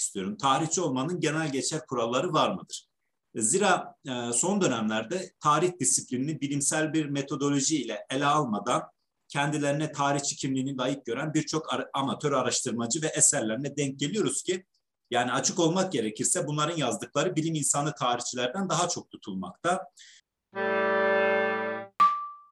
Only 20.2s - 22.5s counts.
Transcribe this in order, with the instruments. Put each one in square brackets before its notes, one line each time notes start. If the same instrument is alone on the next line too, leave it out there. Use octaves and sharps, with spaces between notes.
[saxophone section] A2 G3
[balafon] D6